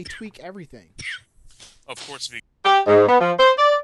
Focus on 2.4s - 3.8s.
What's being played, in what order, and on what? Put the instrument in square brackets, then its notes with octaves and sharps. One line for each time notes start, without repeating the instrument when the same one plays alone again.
[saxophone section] G4
G#2
B3
F3
C5
D5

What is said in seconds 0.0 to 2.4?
tweak everything. Of course, if you